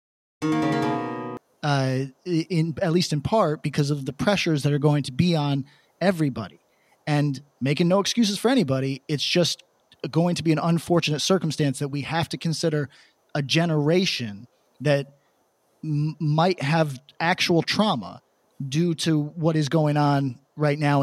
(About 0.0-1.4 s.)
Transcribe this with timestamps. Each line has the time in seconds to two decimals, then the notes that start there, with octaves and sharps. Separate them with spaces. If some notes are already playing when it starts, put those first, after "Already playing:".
0.42 D#3
0.52 A#3
0.62 C#3
0.72 A#3
0.82 B2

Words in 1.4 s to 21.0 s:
uh, in at least in part because of the pressures that are going to be on everybody. And making no excuses for anybody it's just going to be an unfortunate circumstance that we have to consider a generation that m- might have actual trauma due to what is going on right now